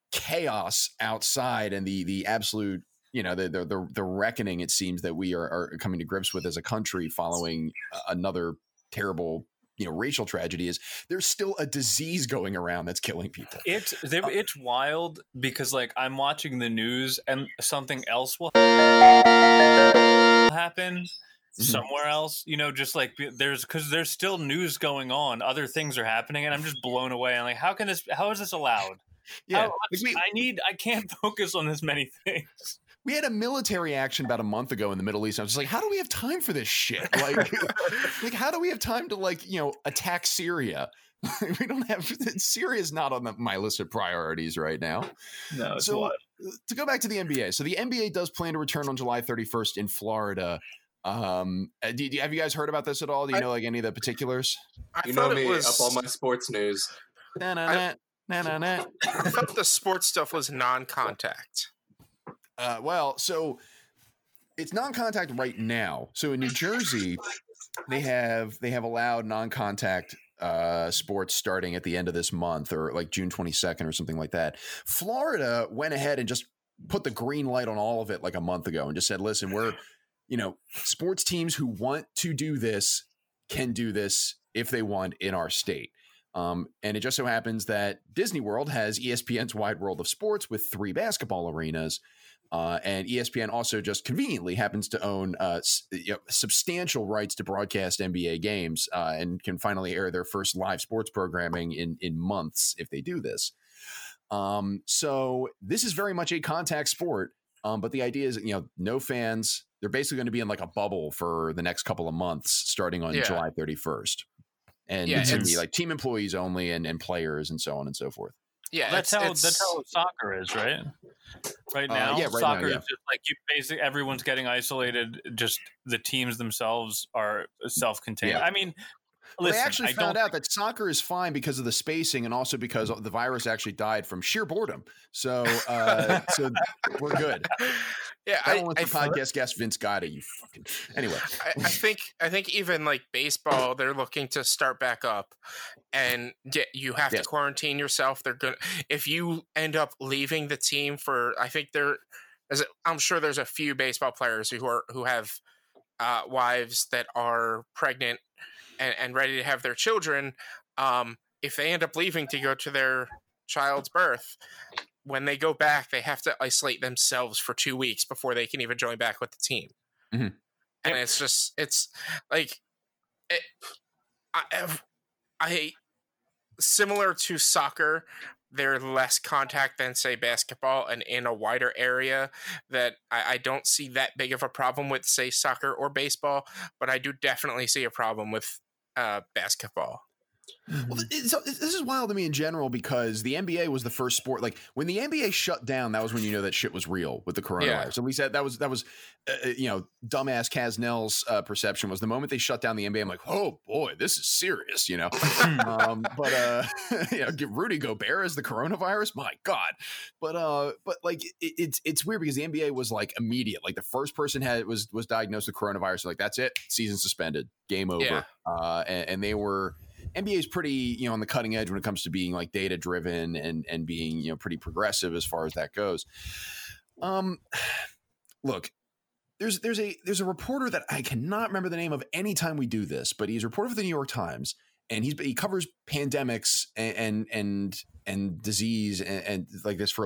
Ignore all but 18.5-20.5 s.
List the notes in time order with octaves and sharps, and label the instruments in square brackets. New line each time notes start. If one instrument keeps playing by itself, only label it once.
[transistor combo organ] A#3 F4 A#4 [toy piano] C#5
[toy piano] D#5
F#5
[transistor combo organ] A#3 F4 A#4 [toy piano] F5
[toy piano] F5
D#5
C#5
[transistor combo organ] A#3 F4 A#4 [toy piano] B4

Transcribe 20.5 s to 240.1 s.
happen mm-hmm. somewhere else. You know, just like there's because there's still news going on, other things are happening, and I'm just blown away. I'm like, how can this? How is this allowed? Yeah, How- like we- I need. I can't focus on this many things. We had a military action about a month ago in the Middle East. I was just like, how do we have time for this shit? Like, like how do we have time to like, you know, attack Syria? we don't have Syria is not on the, my list of priorities right now. No, it's So- wild. To go back to the NBA, so the NBA does plan to return on July 31st in Florida. Um, uh, do, do- have you guys heard about this at all? Do you I- know like any of the particulars? I You know thought me was. up all my sports news. Na na na na na na. I thought the sports stuff was non-contact. Uh, well, so it's non-contact right now. So in New Jersey, they have they have allowed non-contact uh, sports starting at the end of this month or like June 22nd or something like that. Florida went ahead and just put the green light on all of it like a month ago and just said, "Listen, we're you know sports teams who want to do this can do this if they want in our state." Um, and it just so happens that Disney World has ESPN's Wide World of Sports with three basketball arenas. Uh, and ESPN also just conveniently happens to own uh, s- you know, substantial rights to broadcast NBA games uh, and can finally air their first live sports programming in in months if they do this. Um, so this is very much a contact sport, um, but the idea is you know no fans. They're basically going to be in like a bubble for the next couple of months, starting on Yeah. July 31st, and Yeah, it's going to be like team employees only and, and players and so on and so forth. Yeah, that's it's- how it's- that's how soccer is, right? Right Uh, now, yeah, right now, soccer yeah. is just like you basically everyone's getting isolated. Just the teams themselves are self-contained. Yeah. I mean, Well, Listen, they actually I found out that soccer is fine because of the spacing and also because the virus actually died from sheer boredom. So, uh, so we're good. Yeah, I I, don't want the podcast guest Vince Gotta. You fucking anyway. I, I think I think even like baseball, they're looking to start back up, and yeah, you have Yes. to quarantine yourself. They're gonna if you end up leaving the team for, I think there, a, I'm sure there's a few baseball players who are who have uh, wives that are pregnant and, and ready to have their children. Um, if they end up leaving to go to their child's birth, when they go back, they have to isolate themselves for two weeks before they can even join back with the team. Mhm. And it's just, it's like, it, I, I, similar to soccer, they're less contact than say basketball and in a wider area that I, I don't see that big of a problem with say soccer or baseball, but I do definitely see a problem with uh, basketball. Well, so this is wild to me in general because the NBA was the first sport. Like when the NBA shut down, that was when you know that shit was real with the coronavirus. Yeah. And we said that was that was, uh, you know, dumbass Casnell's uh, perception was the moment they shut down the NBA. I'm like, oh boy, this is serious, you know. um, but uh, you know, get Rudy Gobert as the coronavirus. My God. But uh, but like it, it's it's weird because the NBA was like immediate. Like the first person had was was diagnosed with coronavirus. Like that's it, season suspended, game over. Yeah. Uh, and, and they were. NBA is pretty, you know, on the cutting edge when it comes to being like data driven and and being, you know, pretty progressive as far as that goes. Um, look, there's there's a there's a reporter that I cannot remember the name of any time we do this, but he's a reporter for the New York Times, and he's he covers pandemics and and and, and disease and, and like this for